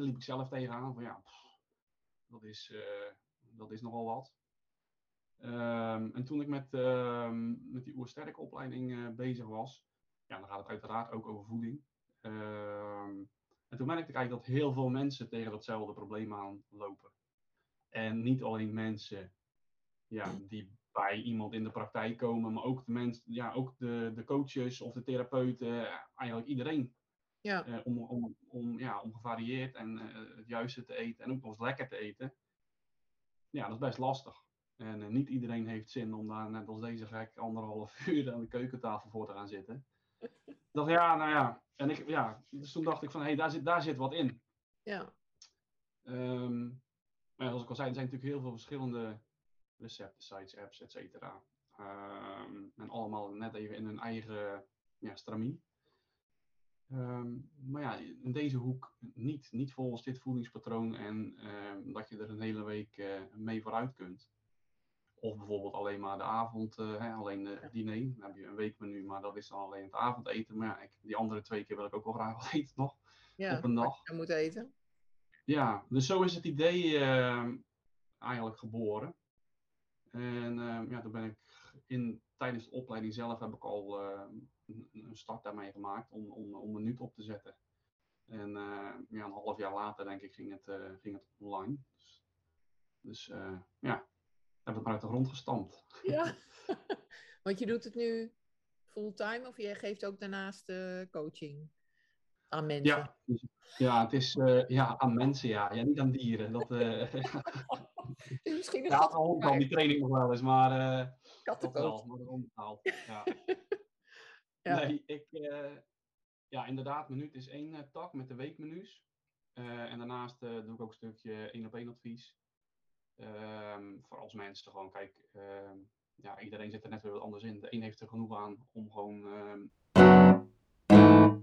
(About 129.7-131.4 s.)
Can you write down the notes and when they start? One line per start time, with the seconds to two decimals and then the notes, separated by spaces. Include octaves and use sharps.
129.96 F#2 C#3 F#3 B3 D4
130.90 G#2 E3 A3